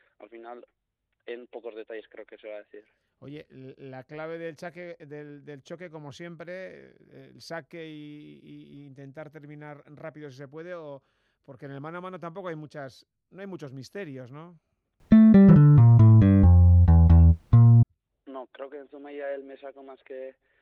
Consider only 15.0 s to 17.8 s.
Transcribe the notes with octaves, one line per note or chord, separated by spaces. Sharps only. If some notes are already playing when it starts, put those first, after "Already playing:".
A3
G3
E3
D3
A#2
A2
G2
F2
E2
E2
A#2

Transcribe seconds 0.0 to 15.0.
Al final, en pocos detalles creo que se va a decir. Oye, la clave del, chaque, del, del choque, como siempre, el saque y intentar terminar rápido si se puede, o porque en el mano a mano tampoco hay muchas, no hay muchos misterios, ¿no?